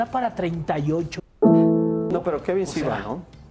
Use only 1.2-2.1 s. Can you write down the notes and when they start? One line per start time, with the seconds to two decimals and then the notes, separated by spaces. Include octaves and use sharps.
1.42 E3 A3 E4 A4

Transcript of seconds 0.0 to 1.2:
da para 38.